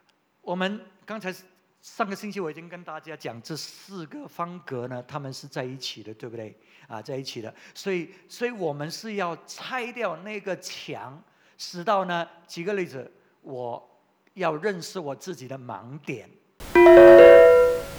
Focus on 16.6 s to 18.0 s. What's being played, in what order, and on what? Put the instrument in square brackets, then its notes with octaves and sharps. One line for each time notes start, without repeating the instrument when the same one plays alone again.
[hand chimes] F4
E5
C#5
E5
B4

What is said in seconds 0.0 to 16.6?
我们刚才上个星期我已经跟大家讲，这四个方格呢，他们是在一起的，对不对？啊，在一起的。所以，所以我们是要拆掉那个墙，使到呢，举个例子，我要认识我自己的盲点。